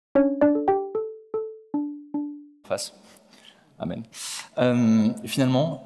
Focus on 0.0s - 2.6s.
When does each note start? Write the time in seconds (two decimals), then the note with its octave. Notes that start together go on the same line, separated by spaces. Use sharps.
0.15 C#4 D4 C#5
0.41 D4 D5
0.55 A4
0.68 G4 G5
0.95 A4
1.34 A4
1.74 D4
2.14 D4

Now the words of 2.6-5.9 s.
face. Amen. Euh, finalement,